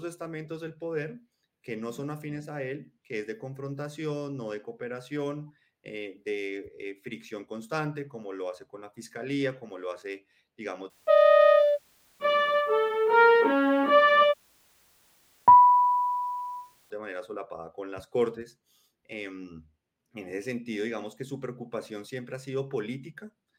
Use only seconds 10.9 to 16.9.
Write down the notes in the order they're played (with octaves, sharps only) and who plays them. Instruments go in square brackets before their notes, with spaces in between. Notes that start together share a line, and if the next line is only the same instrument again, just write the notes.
[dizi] D5 [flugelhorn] D#5
[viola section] D5
A4
A#4
C#4
D5
[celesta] B5